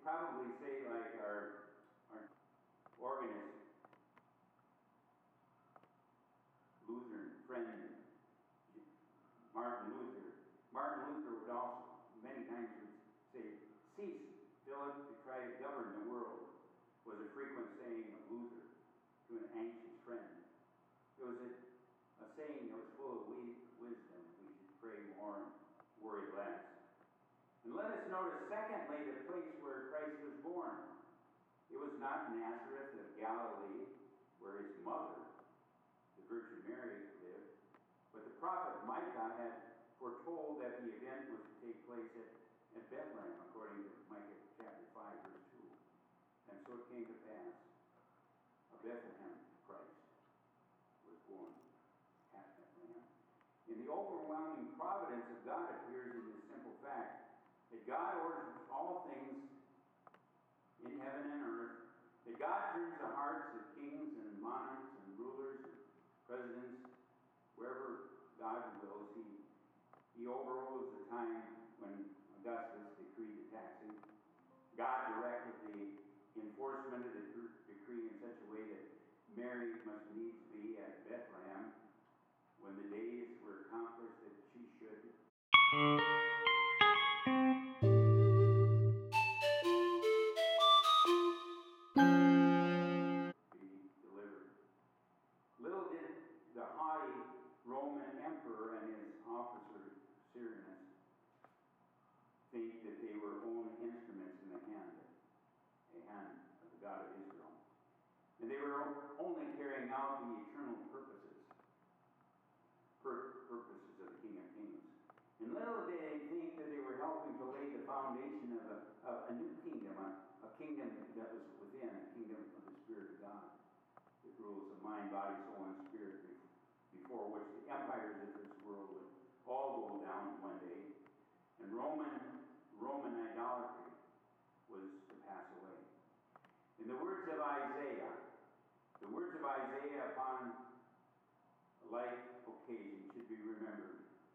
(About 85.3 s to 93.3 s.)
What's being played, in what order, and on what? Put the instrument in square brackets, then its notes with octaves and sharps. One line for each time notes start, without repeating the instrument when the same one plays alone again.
[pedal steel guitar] C#6
D3
A#4
C6
G#4
C#6
C4
[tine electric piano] A2 D5 [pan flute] G4
[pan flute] A5
D5
F4
A4
E5
D6
D#6
F4
[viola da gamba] F3 [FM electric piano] C#4 G#5 G6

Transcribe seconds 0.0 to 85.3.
probably say, like our, our organist, Lutheran friend, Martin Luther. Martin Luther would also, many times, would say, Cease, Philip, to try to govern the world, was a frequent saying of Luther to an anxious friend. It was a, a saying that was full of wisdom. We should pray more and worry less. And let us notice, secondly, the place where Christ was born. It was not Nazareth of Galilee, where his mother, the Virgin Mary, lived, but the prophet Micah had foretold that the event was to take place at, at Bethlehem, according to Micah chapter 5, verse 2. And so it came to pass. A Bethlehem Christ was born. And the overwhelming providence of God appears in this simple fact that God orders all things in heaven and earth, that God turns the hearts of kings and monarchs and rulers and presidents, wherever God wills. He, he overrules the time when Augustus decreed the taxing. God directed the enforcement of the decree in such a way that Mary must needs be at Bethlehem when the days were accomplished that she should